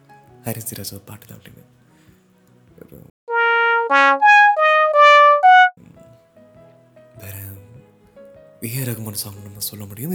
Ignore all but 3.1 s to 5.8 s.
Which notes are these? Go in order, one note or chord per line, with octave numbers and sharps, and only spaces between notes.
A#4
C#4
G#5
D#5
D5
F#5